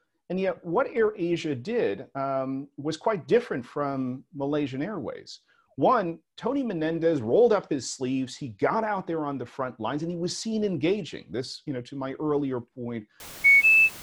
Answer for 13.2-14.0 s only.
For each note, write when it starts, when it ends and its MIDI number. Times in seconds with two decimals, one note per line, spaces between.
13.44 13.62 97
13.63 13.86 100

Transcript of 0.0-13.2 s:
And yet, what AirAsia did um, was quite different from Malaysian Airways. One, Tony Fernandes rolled up his sleeves, he got out there on the front lines, and he was seen engaging. This, you know, to my earlier point